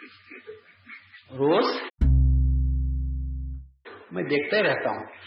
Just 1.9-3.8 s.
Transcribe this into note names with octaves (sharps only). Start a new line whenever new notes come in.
C2 D#3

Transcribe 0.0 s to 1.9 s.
روز